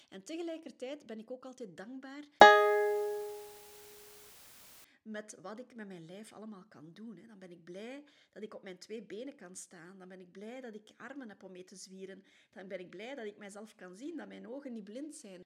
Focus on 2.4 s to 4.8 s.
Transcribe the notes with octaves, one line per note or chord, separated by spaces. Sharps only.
G#4 D#5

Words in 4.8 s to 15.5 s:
met wat ik met mijn lijf allemaal kan doen. Dan ben ik blij dat ik op mijn twee benen kan staan. Dan ben ik blij dat ik armen heb om mee te zwieren. Dan ben ik blij dat ik mijzelf kan zien, dat mijn ogen niet blind zijn.